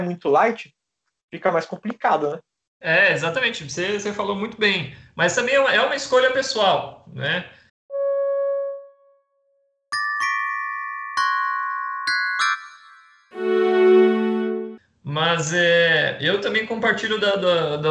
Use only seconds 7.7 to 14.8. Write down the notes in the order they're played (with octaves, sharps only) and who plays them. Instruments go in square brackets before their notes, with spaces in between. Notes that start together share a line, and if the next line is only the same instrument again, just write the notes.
[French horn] C#5
[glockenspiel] D6 A6 A#6
C#6 A#6 B6 D7
C6 C#6 F#6 G#6 A#6
F#6 G#6 B6 C7
D6 E6 F6 G6 A6 D7
[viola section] A3 F#4